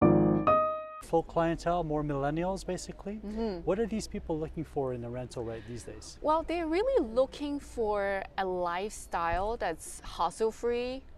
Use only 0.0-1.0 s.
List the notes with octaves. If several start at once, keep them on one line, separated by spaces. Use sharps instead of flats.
G#1 G#2 F3 D5 D6
D#5 D#6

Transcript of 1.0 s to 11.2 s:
folk clientele, more millennials basically? Mm-hmm. What are these people looking for in a rental right these days? Well, they're really looking for a lifestyle that's hassle free.